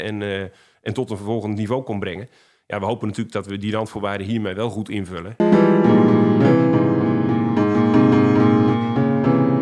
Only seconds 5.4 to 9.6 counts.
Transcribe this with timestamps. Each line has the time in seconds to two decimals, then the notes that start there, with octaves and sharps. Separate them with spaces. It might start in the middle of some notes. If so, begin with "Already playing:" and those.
Already playing: F3 G#3
5.52 E3 G3
5.84 A#2
5.89 G#2
6.08 A#2
6.40 C#3
6.45 C3 E3
6.73 G#2 C3
7.01 A#2
7.29 A#2
7.57 G#2
7.75 A#2
7.94 G#2 C3
8.12 G#2
8.35 G#2
8.40 A#2
8.68 A#2
8.96 A#2 C#3
9.24 C3 E3